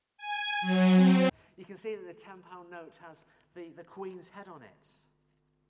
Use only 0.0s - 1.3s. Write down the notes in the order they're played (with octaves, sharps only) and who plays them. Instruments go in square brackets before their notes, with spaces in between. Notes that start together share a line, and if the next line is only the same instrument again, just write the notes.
[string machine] G#5
F#3
C4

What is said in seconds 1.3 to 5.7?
you can see that the £10 note has the, the Queen's head on it,